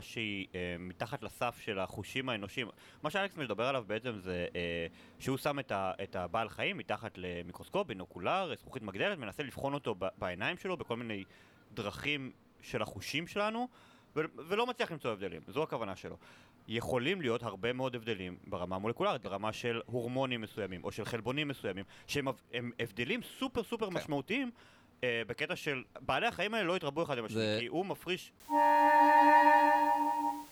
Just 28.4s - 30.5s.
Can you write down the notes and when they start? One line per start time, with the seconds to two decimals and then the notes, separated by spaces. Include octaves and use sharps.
28.49 D4 G#5 A#5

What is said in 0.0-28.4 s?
שהיא אה, מתחת לסף של החושים האנושיים. מה שאלכס מדבר עליו בעצם זה אה, שהוא שם את, ה- את הבעל חיים מתחת למיקרוסקופ, בינוקולר, זכוכית מגדלת, מנסה לבחון אותו ב- בעיניים שלו בכל מיני דרכים של החושים שלנו, ו- ולא מצליח למצוא הבדלים, זו הכוונה שלו. יכולים להיות הרבה מאוד הבדלים ברמה המולקולרית, ברמה של הורמונים מסוימים, או של חלבונים מסוימים, שהם הם הבדלים סופר סופר כן. משמעותיים, אה, בקטע של בעלי החיים האלה לא יתרבו אחד עם השני, זה- כי הוא מפריש